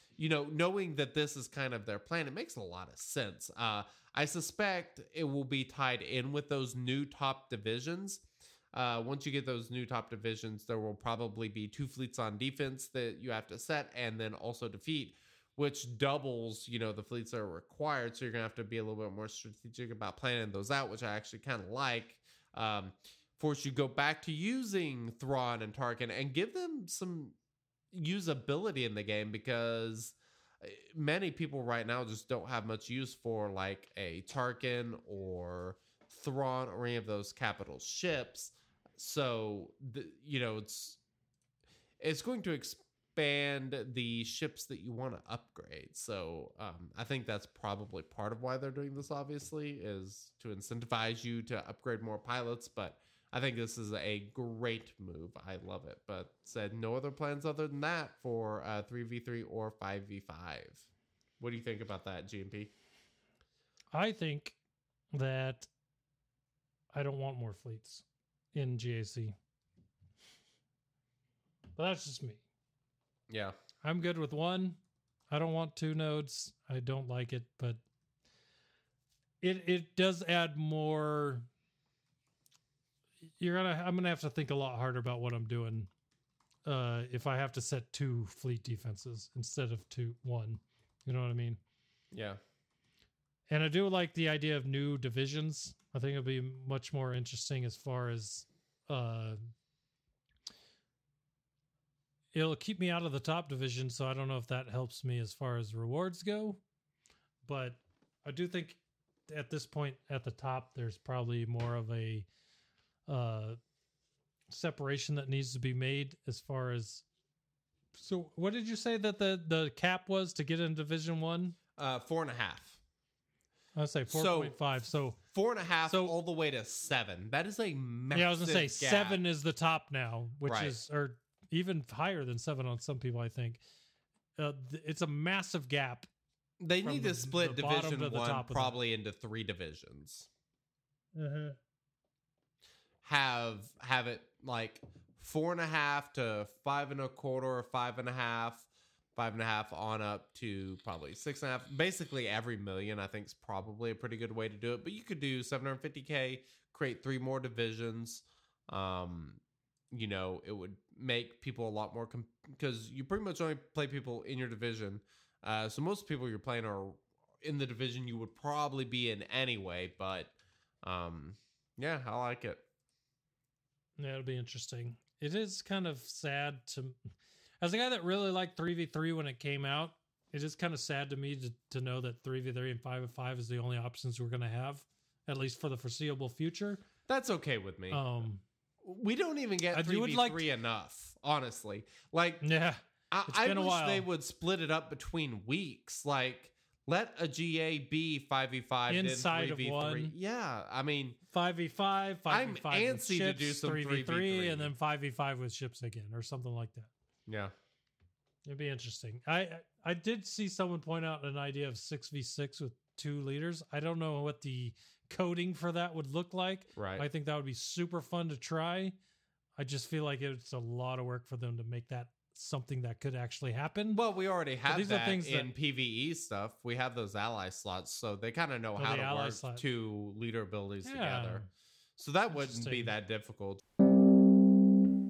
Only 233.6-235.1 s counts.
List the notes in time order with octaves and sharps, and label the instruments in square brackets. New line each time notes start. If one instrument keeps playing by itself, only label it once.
[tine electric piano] G3 C4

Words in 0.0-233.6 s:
you know knowing that this is kind of their plan, it makes a lot of sense. Uh, I suspect it will be tied in with those new top divisions. Uh, once you get those new top divisions, there will probably be two fleets on defense that you have to set and then also defeat, which doubles, you know, the fleets that are required. So you're gonna have to be a little bit more strategic about planning those out, which I actually kind of like. Um, force you go back to using Thrawn and Tarkin and give them some usability in the game because uh, many people right now just don't have much use for like a Tarkin or Thrawn or any of those capital ships. So the, you know it's it's going to expand the ships that you want to upgrade. So um, I think that's probably part of why they're doing this. Obviously, is to incentivize you to upgrade more pilots, but. I think this is a great move. I love it. But said no other plans other than that for uh, 3v3 or 5v5. What do you think about that, GMP? I think that I don't want more fleets in GAC. But that's just me. Yeah. I'm good with one. I don't want two nodes. I don't like it, but it it does add more you're gonna I'm gonna have to think a lot harder about what I'm doing uh if I have to set two fleet defenses instead of two one. You know what I mean? Yeah. And I do like the idea of new divisions. I think it'll be much more interesting as far as uh it'll keep me out of the top division, so I don't know if that helps me as far as rewards go. But I do think at this point at the top there's probably more of a uh separation that needs to be made as far as so what did you say that the the cap was to get in division one Uh, four and a half. I'd say So- four point five. So four and a half So- all the way to seven. That is a massive yeah, I was gonna say gap. seven is the top now, which Right. is or even higher than seven on some people. I think uh, th- it's a massive gap. They need the- to split Division to One probably into three divisions. Uh-huh. Have have it like four and a half to five and a quarter, or five and a half, five and a half on up to probably six and a half. Basically, every million I think is probably a pretty good way to do it. But you could do 750k, create three more divisions. Um, you know, it would make people a lot more because you pretty much only play people in your division. Uh, so most people you're playing are in the division you would probably be in anyway. But um, yeah, I like it. Yeah, it'll be interesting. It is kind of sad to, as a guy that really liked three v three when it came out. It is kind of sad to me to, to know that three v three and five v five is the only options we're going to have, at least for the foreseeable future. That's okay with me. Um, we don't even get three would v like three enough, honestly. Like yeah, I, It's I been a wish they would split it up between weeks. Like let a GA be five v five Inside of three v three. one. Yeah, I mean, five v five, I'm v five with antsy to do some three v three, 3v3. and then five v five with ships again, or something like that. yeah, It'd be interesting. I I- I did see someone point out an idea of six v six with two leaders. I don't know what the coding for that would look like. Right. I think that would be super fun to try. I just feel like it's a lot of work for them to make that something that could actually happen. Well, we already have these are things in that- PVE stuff. We have those ally slots, so they kind of know Oh, how to work slot. two leader abilities Yeah. together. So that wouldn't be that difficult.